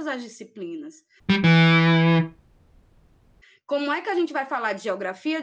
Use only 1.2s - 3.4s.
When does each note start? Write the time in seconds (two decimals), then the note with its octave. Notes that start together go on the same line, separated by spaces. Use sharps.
1.30 G3
1.44 E3